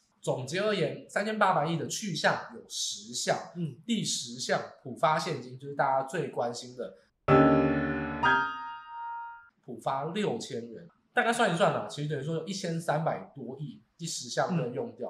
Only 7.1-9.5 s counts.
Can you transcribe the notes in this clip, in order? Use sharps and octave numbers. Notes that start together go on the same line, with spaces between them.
D#2 D3 C#4 G4 D#5 E6
A#5 D#6 F6 G6 G#6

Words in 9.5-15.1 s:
普发六千元。大概算一算啊，其实等于说有一千三百多亿，第十项没有用掉。